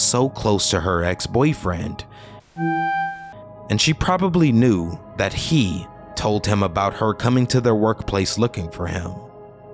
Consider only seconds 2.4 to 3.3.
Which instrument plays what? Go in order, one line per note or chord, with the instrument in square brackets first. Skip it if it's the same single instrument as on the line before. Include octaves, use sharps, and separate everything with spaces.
[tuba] E3 [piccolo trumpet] G5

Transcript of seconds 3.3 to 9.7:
and she probably knew that he told him about her coming to their workplace looking for him.